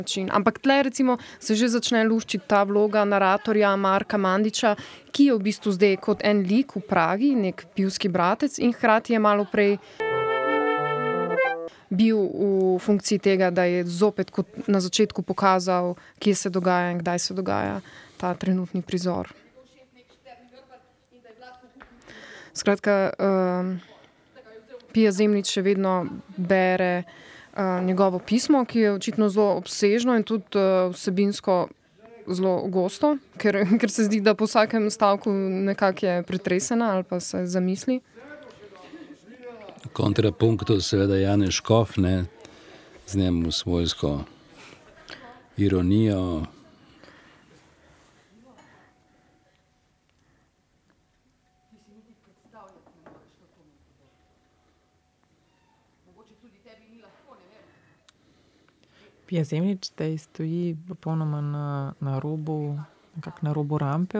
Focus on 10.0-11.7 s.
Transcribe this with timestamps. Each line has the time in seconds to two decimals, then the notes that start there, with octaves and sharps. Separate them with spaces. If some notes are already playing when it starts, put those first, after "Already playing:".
Already playing: E2 A4
10.10 C3
10.27 C3
10.43 D4
10.60 B3
10.77 D3
10.94 B3
11.11 F3
11.28 E3 A4
11.36 C5
11.44 E3 G5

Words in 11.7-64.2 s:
bil v funkciji tega, da je zopet kot na začetku pokazal, kje se dogaja in kdaj se dogaja ta trenutni prizor. Skratka, um, Pija Zemljič še vedno bere uh, njegovo pismo, ki je očitno zelo obsežno in tudi uh, vsebinsko zelo gosto, ker, ker se zdi, da po vsakem stavku nekako je pretresena ali pa se zamisli. V kontrapunktu seveda Janez Škof, ne, z njemu svojsko ironijo, Pija Zemljič zdaj stoji popolnoma na, na robu, nekako na robu rampe,